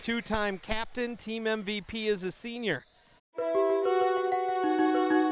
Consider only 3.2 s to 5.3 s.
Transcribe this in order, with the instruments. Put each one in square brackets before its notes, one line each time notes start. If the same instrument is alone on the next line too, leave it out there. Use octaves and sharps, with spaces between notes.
[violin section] E4 [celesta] B4
[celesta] G4
G4
[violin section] F#4 [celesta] B4
[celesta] B4
F#5
[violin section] F#4 [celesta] F#5
[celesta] F#5
D#4
D#4
B4
D#4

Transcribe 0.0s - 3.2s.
two time captain, team MVP as a senior,